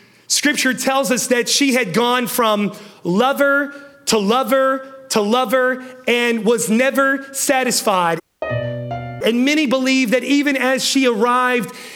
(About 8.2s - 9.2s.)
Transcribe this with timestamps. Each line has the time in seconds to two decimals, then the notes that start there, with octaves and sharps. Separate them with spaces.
8.42 D#5
8.49 B2 D5
8.91 F5